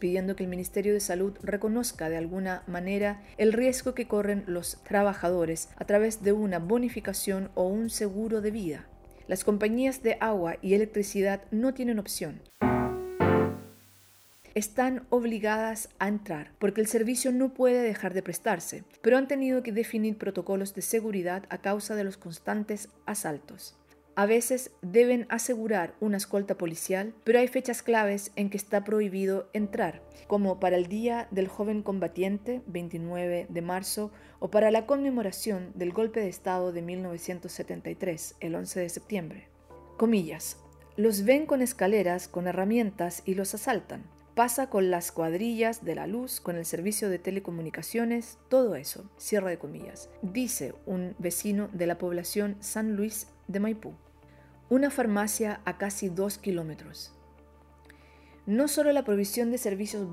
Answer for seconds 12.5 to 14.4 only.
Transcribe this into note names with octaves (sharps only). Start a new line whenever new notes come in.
C#2 B2 G#3 F#4
G2 D3 F3 A3 C4